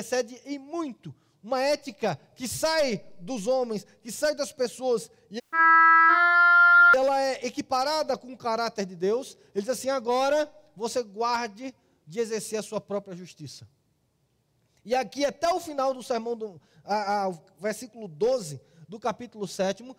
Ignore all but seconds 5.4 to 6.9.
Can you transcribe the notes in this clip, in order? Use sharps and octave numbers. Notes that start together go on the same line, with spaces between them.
E4
F4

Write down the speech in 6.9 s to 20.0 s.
ela é equiparada com o caráter de Deus, ele diz assim: agora você guarde de exercer a sua própria justiça. E aqui, até o final do sermão, do a, a, versículo 12 do capítulo 7,